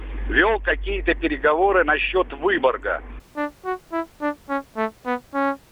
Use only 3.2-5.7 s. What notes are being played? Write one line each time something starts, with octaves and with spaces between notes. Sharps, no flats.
D4
F#4
E4
D4
C#4
A3
B3
C#4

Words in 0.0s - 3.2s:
вел какие-то переговоры насчет Выборга,